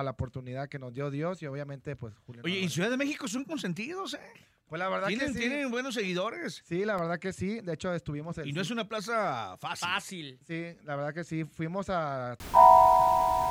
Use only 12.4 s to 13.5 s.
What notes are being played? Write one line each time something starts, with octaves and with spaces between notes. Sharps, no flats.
E5 F#5 G5 A#5 B5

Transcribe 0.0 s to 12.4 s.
la oportunidad que nos dio Dios y obviamente pues Julián Oye, en. Ciudad de México son consentidos, ¿eh? Pues la verdad Tienen, que sí. tienen buenos seguidores. Sí, la verdad que sí. De hecho estuvimos... el- Y no es una plaza fácil. Fácil. Sí, la verdad que sí. Fuimos a